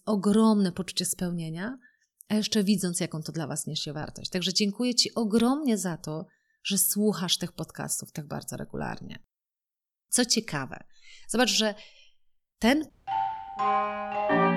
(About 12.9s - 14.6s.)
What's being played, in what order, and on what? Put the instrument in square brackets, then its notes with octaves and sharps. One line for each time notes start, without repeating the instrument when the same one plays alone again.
[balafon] G5 A5
[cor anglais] G#3 [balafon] G5 C6
[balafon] D#5 G#5
[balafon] F3 A#3 D4 [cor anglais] G4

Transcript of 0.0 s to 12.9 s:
ogromne poczucie spełnienia, a jeszcze widząc, jaką to dla Was niesie wartość. Także dziękuję Ci ogromnie za to, że słuchasz tych podcastów tak bardzo regularnie. Co ciekawe, zobacz, że ten